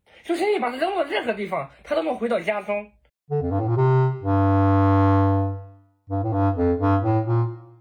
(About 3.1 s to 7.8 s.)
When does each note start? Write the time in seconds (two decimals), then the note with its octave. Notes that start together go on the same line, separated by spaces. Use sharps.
3.31 D3
3.42 F2
3.51 G2
3.60 A2
3.68 A#2
3.77 C3
4.23 G2
6.10 G2
6.23 A2
6.33 G2
6.56 F2
6.80 G2
7.03 A2
7.26 A#2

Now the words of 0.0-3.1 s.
就是你把它扔到任何地方，它都能回到家中，